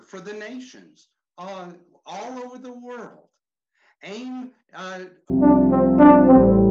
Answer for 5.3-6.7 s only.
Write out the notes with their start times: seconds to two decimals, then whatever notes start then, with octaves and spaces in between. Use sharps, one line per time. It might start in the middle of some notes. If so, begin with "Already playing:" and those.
Already playing: C2 C3 F3
5.41 D4
5.70 C4
5.99 D4
6.28 A1 A2 G3 C4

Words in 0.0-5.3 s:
for the nations uh, all over the world. Aim uh,